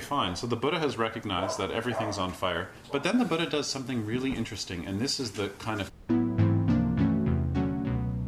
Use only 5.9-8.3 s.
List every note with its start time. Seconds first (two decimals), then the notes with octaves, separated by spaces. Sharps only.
6.09 A2 F#3 B3 E4
6.38 G#2 E3 A3 C4 E4
6.68 C#2 C3 F3 A#3 D4
6.97 G2 E3 A3 C#4 F#4
7.26 E2 C3 E3
7.55 D3 F#3 A3 C#4 F#4
7.85 C#2 B2 F#3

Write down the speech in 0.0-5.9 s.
fine. So the Buddha has recognized that everything's on fire, but then the Buddha does something really interesting, and this is the kind of